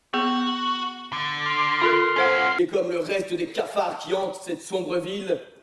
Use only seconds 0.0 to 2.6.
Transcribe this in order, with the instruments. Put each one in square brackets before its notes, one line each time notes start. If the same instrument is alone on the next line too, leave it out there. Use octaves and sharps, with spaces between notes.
[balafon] B3 G#4 [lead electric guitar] F#4
[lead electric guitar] D3
[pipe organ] C6 F6
[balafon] F4 A4 A#4
[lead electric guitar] C#4 F4 [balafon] A4 C5 F#5